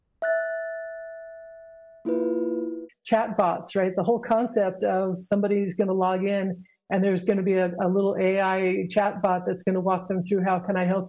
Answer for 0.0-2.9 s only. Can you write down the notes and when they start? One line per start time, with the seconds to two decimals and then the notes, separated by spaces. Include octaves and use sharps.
0.22 E5 F#6 A6
2.05 A#3 E4 F4 B4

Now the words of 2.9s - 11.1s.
Chat bots, right? The whole concept of somebody's going to log in and there's going to be a, a little AI chat bot that's going to walk them through how can I help